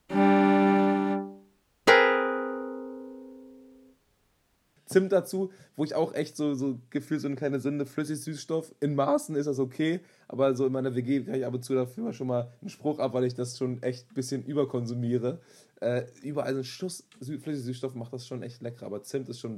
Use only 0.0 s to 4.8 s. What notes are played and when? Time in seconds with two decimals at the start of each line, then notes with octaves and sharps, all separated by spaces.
0.12 G3 D4
1.87 C4 G#4 A#4 B4